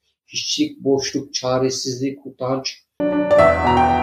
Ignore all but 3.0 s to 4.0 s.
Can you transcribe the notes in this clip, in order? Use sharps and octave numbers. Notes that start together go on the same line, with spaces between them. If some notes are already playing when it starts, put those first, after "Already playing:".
Already playing: F#3 D4
D4
D5
E2 E5
B2 A#5
G5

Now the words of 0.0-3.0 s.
Hiçlik, boşluk, çaresizlik, utanç,